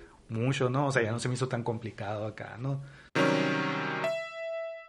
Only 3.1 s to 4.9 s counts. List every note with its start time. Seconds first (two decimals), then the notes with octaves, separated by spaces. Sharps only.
3.15 C3 D#3 F#3 G3 C#4
4.04 E5